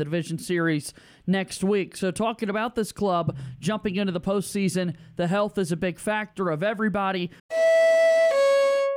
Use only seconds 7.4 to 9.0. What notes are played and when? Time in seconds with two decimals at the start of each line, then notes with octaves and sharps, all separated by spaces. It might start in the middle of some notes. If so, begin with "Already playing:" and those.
7.53 E5
8.34 C#5